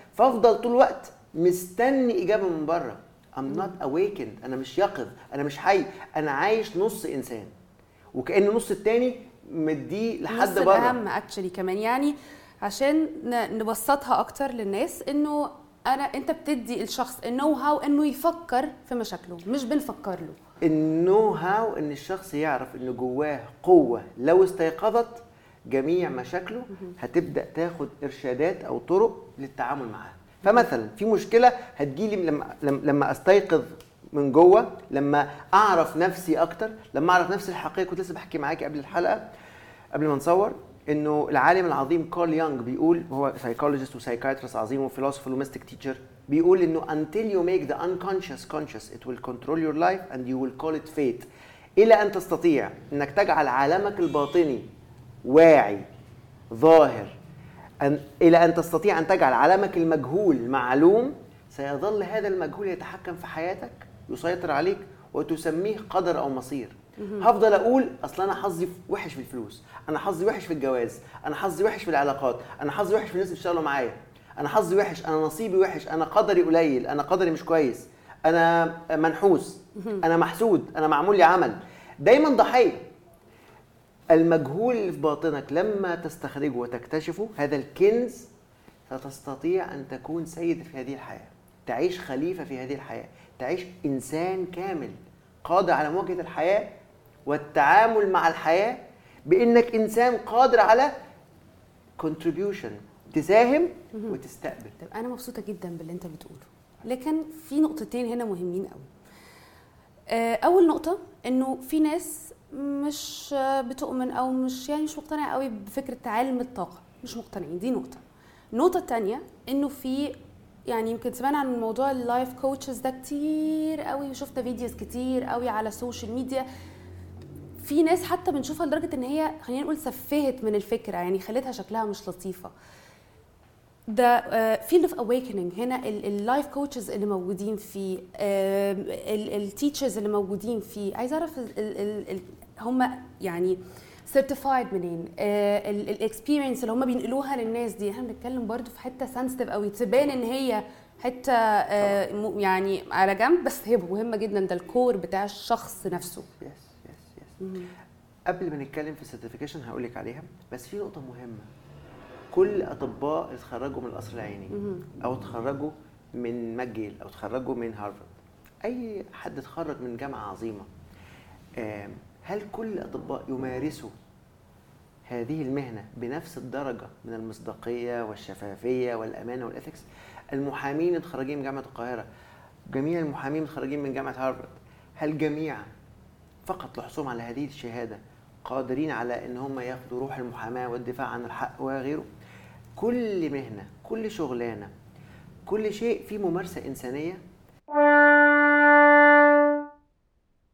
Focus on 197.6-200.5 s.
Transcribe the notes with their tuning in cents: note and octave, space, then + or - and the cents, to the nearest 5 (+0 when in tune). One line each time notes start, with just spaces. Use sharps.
D4 -5